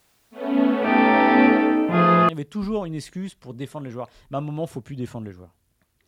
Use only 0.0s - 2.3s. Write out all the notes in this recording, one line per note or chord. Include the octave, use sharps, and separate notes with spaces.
A3 B3 C#4
D#4 G4 A4
F3 A3 F4 G#4 B4 A5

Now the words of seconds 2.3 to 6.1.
il y avait toujours une excuse pour défendre les joueurs. Mais à un moment, il faut plus défendre les joueurs.